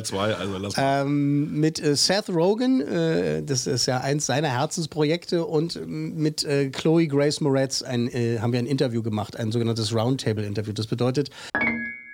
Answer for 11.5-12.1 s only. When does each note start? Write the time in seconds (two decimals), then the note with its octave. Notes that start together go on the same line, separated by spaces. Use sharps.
11.55 G#6
11.61 C#7
11.67 C7